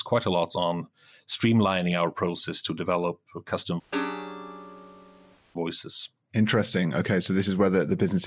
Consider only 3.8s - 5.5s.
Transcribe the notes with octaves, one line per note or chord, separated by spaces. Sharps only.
F#3 C#4 D4 G4 G#4